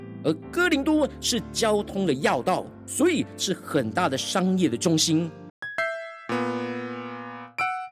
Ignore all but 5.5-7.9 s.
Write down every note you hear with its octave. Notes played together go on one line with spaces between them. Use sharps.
G#6
E5 G6 C7
A#2 B3
F#5 E6 D7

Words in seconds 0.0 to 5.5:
而哥林多是交通的要道，所以是很大的商业的中心。